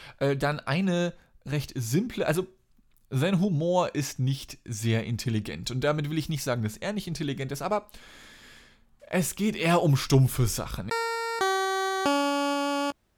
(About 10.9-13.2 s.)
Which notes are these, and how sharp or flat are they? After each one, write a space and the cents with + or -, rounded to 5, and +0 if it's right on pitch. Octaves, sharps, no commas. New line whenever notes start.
A#4 -25
G4 -40
C#4 +40